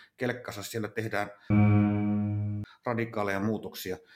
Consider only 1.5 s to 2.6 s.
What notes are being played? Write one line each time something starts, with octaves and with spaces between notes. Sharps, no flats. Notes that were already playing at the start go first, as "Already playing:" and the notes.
Already playing: G#2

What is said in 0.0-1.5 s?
kelkkansa, siellä tehdään